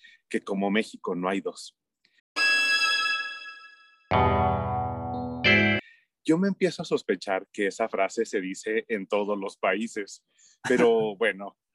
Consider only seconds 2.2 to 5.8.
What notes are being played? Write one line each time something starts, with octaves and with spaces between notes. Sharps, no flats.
E6 G#6
E2 G2 B2 E3 G3
B3
G#2 G#3 E4 F#4 C5 D5